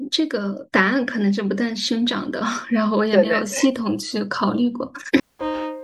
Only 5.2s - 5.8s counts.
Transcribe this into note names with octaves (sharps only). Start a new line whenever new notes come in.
D#4 C5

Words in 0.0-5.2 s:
这个答案可能是不断生长的，然后我也没有系统去考虑过。